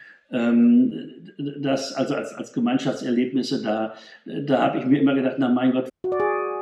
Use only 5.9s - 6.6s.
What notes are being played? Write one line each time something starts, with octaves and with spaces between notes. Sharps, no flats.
F#4
D5
G#4